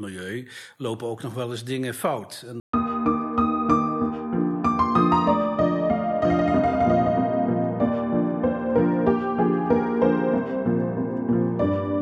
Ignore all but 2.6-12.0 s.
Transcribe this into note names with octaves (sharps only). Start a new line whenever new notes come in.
D#2 D#6
D#3 D6
D#2 D#6
D#3 D6
D#2
D3 F3
D#2 D6
C6
D3 F3 D#6
A#5
D2 D5
D3 F3 D#5
D2 F5
D3 F3 D#5
F5
D#5
F5
C2 D#5
F5
D#5
F5
A#2 F3 D#5
F5
D#5
C2
A#2 F3
D#2 D5
D3 F3
D#2 C5
D3 F3 A#4
D#2 G4
D3 F3 G#4
D#2 A#4
D3 F3 C5
C2
A#2 F3
C2
A#2 F3
G2 D5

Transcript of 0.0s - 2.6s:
milieu lopen ook nog wel eens dingen fout. En